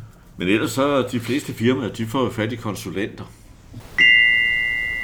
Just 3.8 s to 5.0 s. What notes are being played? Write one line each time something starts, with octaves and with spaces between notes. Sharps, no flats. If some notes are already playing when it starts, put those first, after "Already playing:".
B6 C7 F7